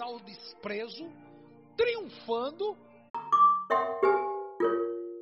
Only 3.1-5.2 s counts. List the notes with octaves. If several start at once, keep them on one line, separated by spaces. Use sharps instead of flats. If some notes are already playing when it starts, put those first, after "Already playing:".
A#5
D6
A#4 C#5 E5 F#5 G5 C6
G4 B4 C5 G#5
F4 A#4 C#5